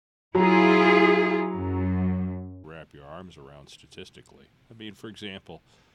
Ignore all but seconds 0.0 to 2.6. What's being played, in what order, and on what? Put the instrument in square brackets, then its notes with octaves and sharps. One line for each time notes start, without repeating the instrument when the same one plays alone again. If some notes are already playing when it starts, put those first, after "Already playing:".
[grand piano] F#3 A#5 [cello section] E4 F4 G#4
[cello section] F#2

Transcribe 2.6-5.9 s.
wrap your arms around statistically. I mean, for example,